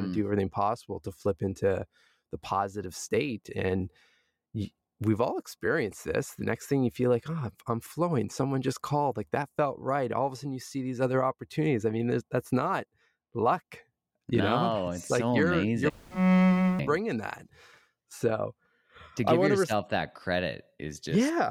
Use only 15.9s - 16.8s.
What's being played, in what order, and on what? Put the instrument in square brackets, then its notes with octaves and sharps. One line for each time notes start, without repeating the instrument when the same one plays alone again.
[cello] F#3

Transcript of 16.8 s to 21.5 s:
you're bringing that. So to give yourself res- that credit is just, yeah.